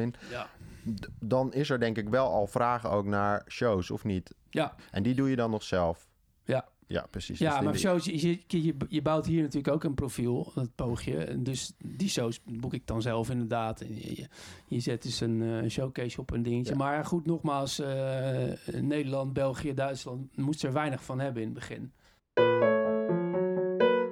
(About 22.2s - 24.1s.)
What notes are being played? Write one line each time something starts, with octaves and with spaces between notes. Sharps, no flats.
A#2 B4
A3 C#5
A3
F3
F#3
F#3
A#3 B4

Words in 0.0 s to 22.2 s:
in. Ja. Dan is er denk ik wel al vragen ook naar shows, of niet? Ja. En die doe je dan nog zelf? Ja. Precies. Ja, Dus maar shows, je, je, je, bouwt hier natuurlijk ook een profiel, dat poogje. En dus die shows boek ik dan zelf inderdaad. En je, je, je zet dus een eh, showcase op een dingetje. Ja. Maar goed, nogmaals, eh, Nederland, België, Duitsland moest er weinig van hebben in het begin.